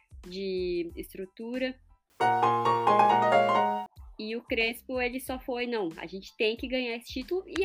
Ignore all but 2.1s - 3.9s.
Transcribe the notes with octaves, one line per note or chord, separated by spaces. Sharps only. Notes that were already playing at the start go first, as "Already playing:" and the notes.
A#2 F#5 A#5
A#2 G#5 C6
A#2 A#5 C#6
G#3 G#5 C6
G#5
A#2 F#5 A#5
D#5
G#3 C#5 F5
C6
G#3 F#5 A#5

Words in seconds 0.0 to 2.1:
de estrutura.